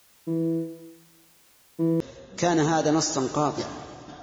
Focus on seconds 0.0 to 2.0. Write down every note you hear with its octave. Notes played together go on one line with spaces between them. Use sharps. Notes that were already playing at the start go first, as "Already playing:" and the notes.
E3
E3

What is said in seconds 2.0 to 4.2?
كان هذا نصا قاطعا.